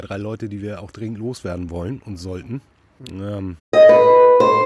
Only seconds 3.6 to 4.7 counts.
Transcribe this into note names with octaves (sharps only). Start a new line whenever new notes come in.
D#5
B4
C5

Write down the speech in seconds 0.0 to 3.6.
drei Leute, die wir auch dringend loswerden wollen und sollten. Ähm,